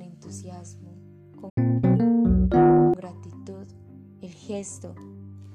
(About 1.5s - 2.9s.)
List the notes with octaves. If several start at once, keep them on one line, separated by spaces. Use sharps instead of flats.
A#2 C4
B2 F#3 C4
A#3 A4
B1 E2 F#3
D#3 B3 F4 D5 F#5